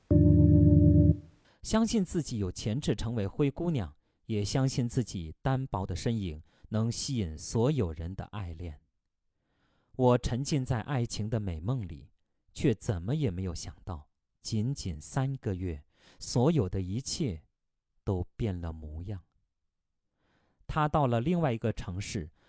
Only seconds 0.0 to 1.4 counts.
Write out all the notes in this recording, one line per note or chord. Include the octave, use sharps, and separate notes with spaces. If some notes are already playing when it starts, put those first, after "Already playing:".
E2 G#2 D3 D#3 F3 D4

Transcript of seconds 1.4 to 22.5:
相信自己有潜质成为灰姑娘。也相信自己单薄的身影能吸引所有人的爱恋。我沉浸在爱情的美梦里，却怎么也没有想到，仅仅三个月，所有的一切都变了模样。他到了另外一个城市，